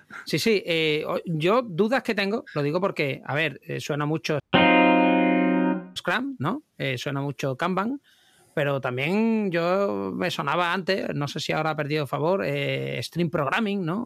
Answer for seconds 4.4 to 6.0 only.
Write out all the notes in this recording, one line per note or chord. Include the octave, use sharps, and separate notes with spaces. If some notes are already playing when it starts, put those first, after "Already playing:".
F#3 C4 D#4 F4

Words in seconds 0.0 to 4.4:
sí, sí, eh, yo dudas que tengo, lo digo porque, a ver, eh, suena mucho